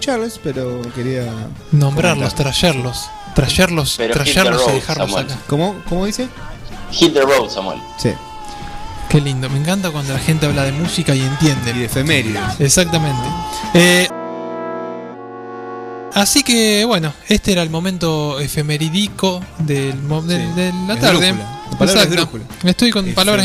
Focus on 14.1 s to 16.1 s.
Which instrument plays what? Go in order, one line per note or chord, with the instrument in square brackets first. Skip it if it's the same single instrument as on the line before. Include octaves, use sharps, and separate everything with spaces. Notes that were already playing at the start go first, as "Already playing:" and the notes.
Already playing: [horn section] B2 F#3 A#3 E4
A#2 A#3 C#4 F#4